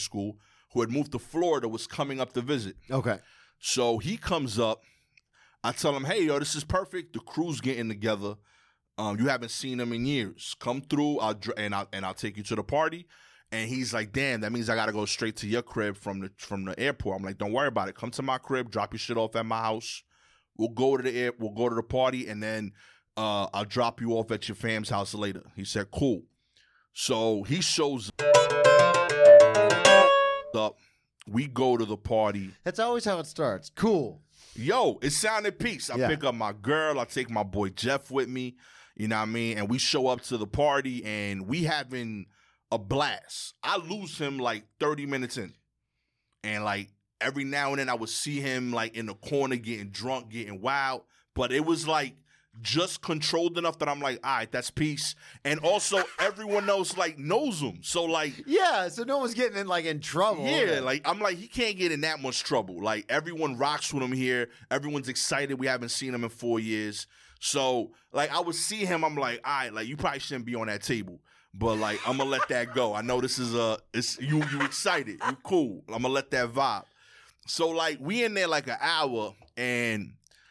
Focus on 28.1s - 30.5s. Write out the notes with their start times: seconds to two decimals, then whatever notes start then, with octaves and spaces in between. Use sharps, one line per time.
28.19 D3
28.34 D3 B4
28.50 D3
28.64 D3 C5
28.79 F3
28.94 F3
29.10 D3
29.25 A2
29.40 A2
29.55 G#3
29.70 F3
29.85 G3 C#5